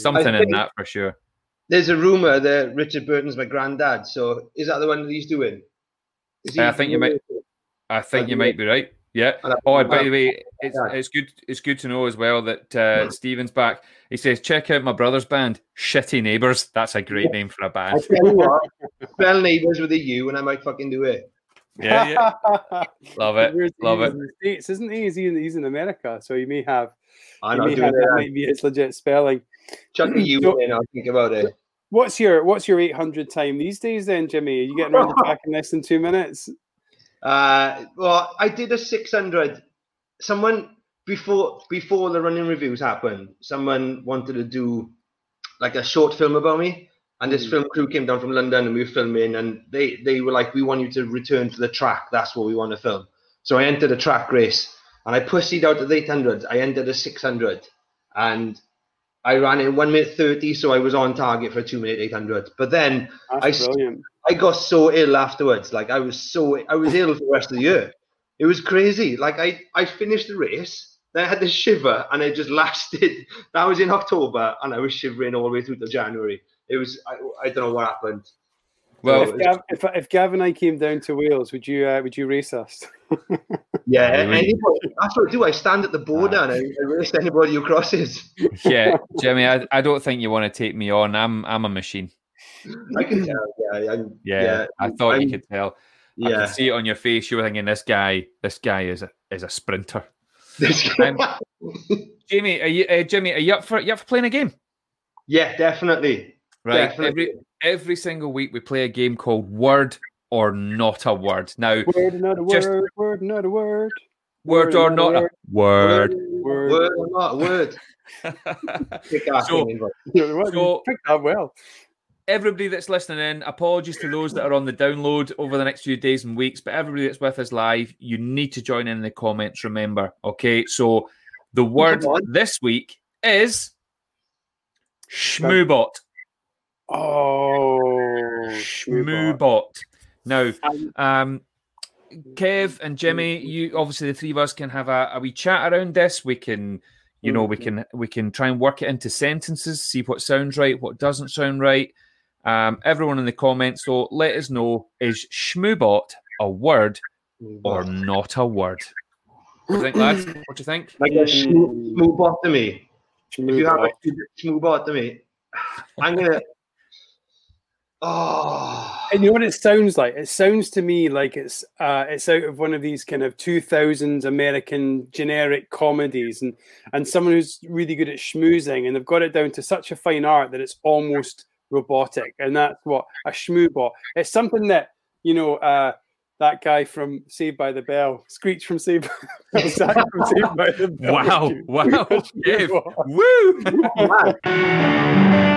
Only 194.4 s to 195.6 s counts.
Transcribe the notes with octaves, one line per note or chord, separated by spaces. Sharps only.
E3 F#4
E3
D4
D3
G3
D4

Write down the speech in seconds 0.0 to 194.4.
something in that for sure. There's a rumor that Richard Burton's my granddad. So is that the one that he's doing? Is uh, I think you might- I think you might be right. Yeah. Oh, and by the way, it's, it's good. It's good to know as well that uh, Stephen's back. He says, "Check out my brother's band, Shitty Neighbors." That's a great name for a band. tell you what, spell neighbours with a U, and I might fucking do it. Yeah, yeah, love it, Where's- love it. in the States, isn't he? He's in, he's in America, so he may have. I'm He not doing have that it. might be his legit spelling. Chuck the U So- in. I'll think about it. What's your What's your 800 time these days, then, Jimmy? Are you getting around the track in less than two minutes? Uh, well, I did a 600. Someone before before the running reviews happened, someone wanted to do like a short film about me, and this Mm. film crew came down from London and we were filming, and they they were like, "We want you to return to the track. That's what we want to film." So I entered a track race, and I pussied out of the 800. I entered a 600, and I ran in one minute 30, so I was on target for a two minute 800. But then That's I brilliant. I got so ill afterwards. Like I was so I was ill for the rest of the year. It was crazy. Like I I finished the race, then I had this shiver, and it just lasted. That was in October, and I was shivering all the way through to January. It was I, I don't know what happened. Well, if, Gav, if, if Gav and I came down to Wales, would you uh, Would you race us? Yeah, Yeah, anybody, that's what I do. I stand at the border and I, I race anybody who crosses. yeah, Jimmy, I, I don't think you want to take me on. I'm I'm a machine. I can tell. Yeah, I'm, Yeah, yeah, I thought you I'm- could tell. Yeah. I yeah. could see it on your face. You were thinking, "This guy, this guy is a is a sprinter." This I'm- Jamie, are you, uh, Jimmy, are you up for you up for playing a game? yeah, definitely. Right. Definitely. Every every single week we play a game called Word or Not a Word. Now, Word, not a Just- word. Word, not a word. word or not a word. Word. Word or not a word. Kick ass So- in. So- that well. Everybody that's listening in, apologies to those that are on the download over the next few days and weeks, but everybody that's with us live, you need to join in the comments, remember. Okay, so the word this week is schmoobot. Oh, Schmoobot. Now, Um, um, Kev and Jimmy, you obviously the three of us can have a, a wee chat around this. We can, you know, we can we can try and work it into sentences, see what sounds right, what doesn't sound right. Um, everyone in the comments, so let us know: is schmoobot a word or not a word? What do you think, lads? What do you think? Like a schmoo schmoobotomy. If you have a Schmoobot. to me, I'm gonna. Oh, And you know what it sounds like? It sounds to me like it's uh, it's out of one of these kind of two thousands American generic comedies, and and someone who's really good at schmoozing, and they've got it down to such a fine art that it's almost robotic, and that's what a schmoobot. It's something that you know uh, that guy from Saved by the Bell, Screech from Saved, by, Zach from Saved by the Bell. Wow, wow, Kev, woo! man.